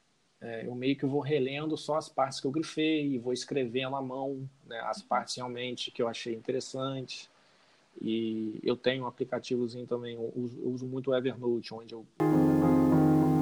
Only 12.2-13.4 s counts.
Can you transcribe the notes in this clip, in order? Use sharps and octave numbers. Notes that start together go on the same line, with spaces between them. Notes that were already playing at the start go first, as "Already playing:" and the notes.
Already playing: D#3 F4 G#4
F2
F2 F4 G#4
D#3
D#3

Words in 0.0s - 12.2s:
é, eu meio que vou relendo só as partes que eu grifei e vou escrevendo à mão né, as partes realmente que eu achei interessantes. E eu tenho um aplicativozinho também, eu uso, eu uso muito o Evernote, onde eu